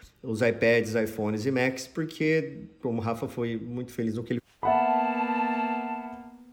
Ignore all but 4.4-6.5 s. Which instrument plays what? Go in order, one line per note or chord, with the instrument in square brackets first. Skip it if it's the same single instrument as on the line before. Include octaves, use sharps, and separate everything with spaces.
[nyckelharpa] A#3 B3 [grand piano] E5 F#5 B5 [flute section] A5